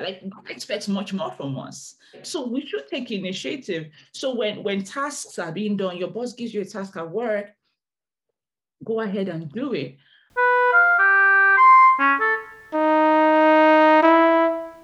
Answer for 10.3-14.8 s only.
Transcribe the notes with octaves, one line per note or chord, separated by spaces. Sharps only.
B4
F5
G4
C6
C#4
A4
D#4
E4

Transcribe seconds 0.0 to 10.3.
Like God expects much more from us. So we should take initiative. So when when tasks are being done, your boss gives you a task at work, go ahead and do it.